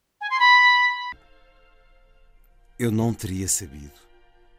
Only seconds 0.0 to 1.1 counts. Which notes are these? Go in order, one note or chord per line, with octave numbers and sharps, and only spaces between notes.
G#5
C6
B5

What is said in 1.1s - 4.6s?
eu não teria sabido